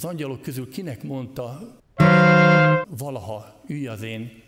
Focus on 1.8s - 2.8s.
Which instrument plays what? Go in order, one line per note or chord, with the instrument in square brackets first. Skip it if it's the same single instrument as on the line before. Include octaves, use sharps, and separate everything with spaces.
[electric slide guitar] D#3 B4 [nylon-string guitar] F#3 [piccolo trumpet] C5 [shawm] F5